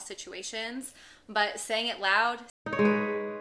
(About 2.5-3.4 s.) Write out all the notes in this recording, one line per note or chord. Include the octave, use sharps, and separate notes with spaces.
D#4
C#5
G#3
B4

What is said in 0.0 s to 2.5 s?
situations, but saying it loud,